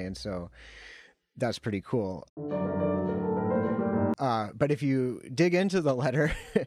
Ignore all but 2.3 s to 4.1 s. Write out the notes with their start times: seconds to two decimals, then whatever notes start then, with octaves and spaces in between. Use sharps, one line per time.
2.37 D3
2.51 F#2 D5
2.65 F#2 A#4
2.80 D3 D5
2.93 F#3
3.08 A2 A#4
3.22 A2 A4
3.37 A2 A#4
3.50 A#2 C5
3.64 G3 A#4
3.79 G3 G4
3.93 A#2 D#4